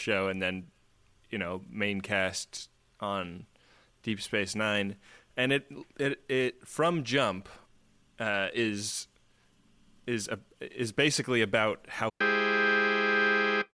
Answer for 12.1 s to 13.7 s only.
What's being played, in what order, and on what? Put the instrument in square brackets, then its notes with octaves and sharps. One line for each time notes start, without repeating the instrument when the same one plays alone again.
[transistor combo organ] G#3 E4 G4 G#4 C5 G5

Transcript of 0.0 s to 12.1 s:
show and then, you know, main cast on Deep Space 9 and it it, it from jump uh, is is a, is basically about how